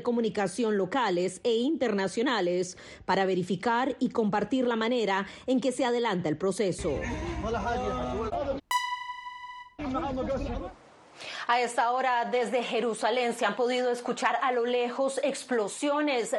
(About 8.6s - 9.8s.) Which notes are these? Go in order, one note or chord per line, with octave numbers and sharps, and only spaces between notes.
B5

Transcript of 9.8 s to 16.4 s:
A esta hora, desde Jerusalén, se han podido escuchar a lo lejos explosiones,